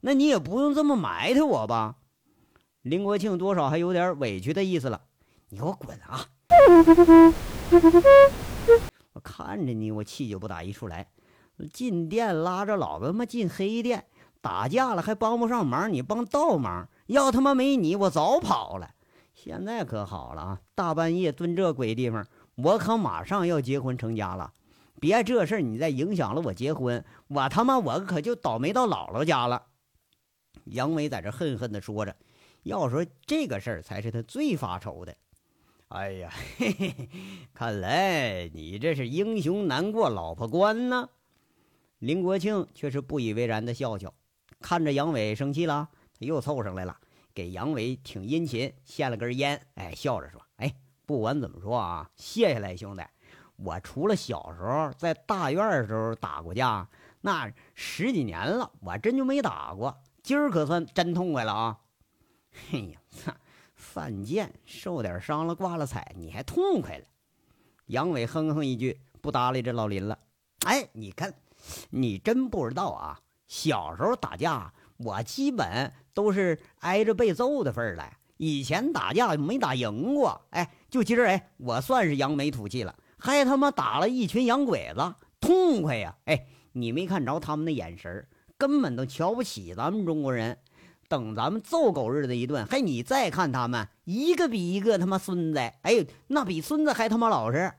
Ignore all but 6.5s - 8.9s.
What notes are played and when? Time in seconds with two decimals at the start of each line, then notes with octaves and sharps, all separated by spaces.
6.51 F5
6.59 C#5
6.67 F4
6.75 E4
6.86 E4
6.97 F4
7.07 E4
7.72 F4
7.83 E4
7.93 F4
8.04 C#5
8.68 A#4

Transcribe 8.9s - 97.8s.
我看着你，我气就不打一处来。进店拉着老子他妈进黑店。打架了还帮不上忙，你帮倒忙。要他妈没你，我早跑了。现在可好了啊，大半夜蹲这鬼地方，我可马上要结婚成家了。别这事儿，你再影响了我结婚，我他妈我可就倒霉到姥姥家了。杨伟在这恨恨地说着，要说这个事儿才是他最发愁的。哎呀，嘿嘿，看来你这是英雄难过老婆关呢。林国庆却是不以为然的笑笑。看着杨伟生气了，他又凑上来了，给杨伟挺殷勤，献了根烟。哎，笑着说：“哎，不管怎么说啊，谢谢来兄弟。我除了小时候在大院的时候打过架，那十几年了，我真就没打过。今儿可算真痛快了啊！嘿呀，犯贱，受点伤了，挂了彩，你还痛快了？”杨伟哼哼一句，不搭理这老林了。哎，你看，你真不知道啊。小时候打架，我基本都是挨着被揍的份儿了。以前打架没打赢过，哎，就今儿哎，我算是扬眉吐气了。还他妈打了一群洋鬼子，痛快呀！哎，你没看着他们的眼神根本都瞧不起咱们中国人。等咱们揍狗日的一顿，嘿你再看他们，一个比一个他妈孙子！哎，那比孙子还他妈老实！